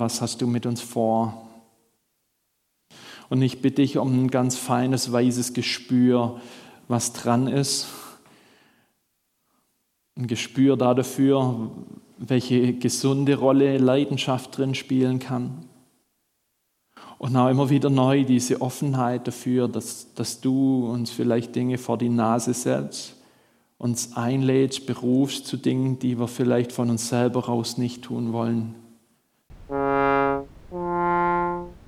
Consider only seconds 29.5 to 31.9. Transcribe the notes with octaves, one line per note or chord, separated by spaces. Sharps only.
C#3
F3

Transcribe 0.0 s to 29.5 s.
Was hast du mit uns vor? Und ich bitte dich um ein ganz feines, weises Gespür, was dran ist. Ein Gespür dafür, welche gesunde Rolle Leidenschaft drin spielen kann. Und auch immer wieder neu diese Offenheit dafür, dass, dass du uns vielleicht Dinge vor die Nase setzt, uns einlädst, berufst zu Dingen, die wir vielleicht von uns selber raus nicht tun wollen,